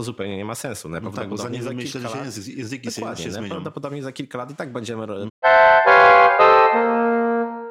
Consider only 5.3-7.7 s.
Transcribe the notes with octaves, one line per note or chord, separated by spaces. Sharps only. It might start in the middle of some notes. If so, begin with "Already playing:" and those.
C5 E5 F#5 A5 G6
G4 B4 C#5 F5 G#5 C6
G4 A4 C5 D#5 D#6 E6
A#3